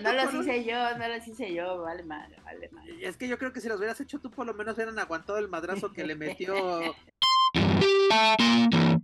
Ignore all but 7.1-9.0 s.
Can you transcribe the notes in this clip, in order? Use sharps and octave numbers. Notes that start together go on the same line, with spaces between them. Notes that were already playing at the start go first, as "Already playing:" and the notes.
C6
E2 G2
G4
E5 A5
A#3 C6
E3 A#3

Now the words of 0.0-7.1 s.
lo- no los hice yo, no los hice yo, vale madre, vale. Y Es que yo creo que si los hubieras hecho tú, por lo menos hubieran aguantado el madrazo que le metió